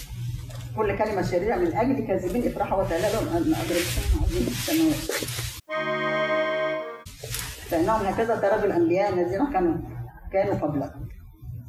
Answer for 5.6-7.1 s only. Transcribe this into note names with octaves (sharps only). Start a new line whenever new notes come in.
D2 D#4 D#5 C6 C#6
A#3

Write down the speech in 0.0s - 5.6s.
كل كلمة شريرة من أجل كاذبين افرحوا وتهللوا أن أدركتم عظيم السماوات